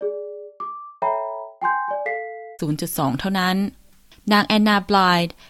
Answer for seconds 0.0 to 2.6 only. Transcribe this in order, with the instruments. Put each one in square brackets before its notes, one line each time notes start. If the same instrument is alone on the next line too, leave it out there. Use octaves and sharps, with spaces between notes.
[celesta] G#4 D5
D6
A4 C#5 E5 G5 A#5 B5
G5 G#5 C6 G6
D5 G#5
A4 F5 B6 C7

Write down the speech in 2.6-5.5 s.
0.2 เท่านั้น นางแอนนาบลายด์